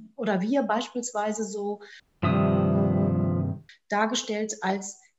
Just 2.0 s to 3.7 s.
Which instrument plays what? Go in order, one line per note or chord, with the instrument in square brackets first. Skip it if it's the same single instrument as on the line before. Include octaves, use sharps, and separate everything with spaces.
[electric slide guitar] G2 C3 D#3 [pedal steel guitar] F3 E5 D#6 [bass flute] G3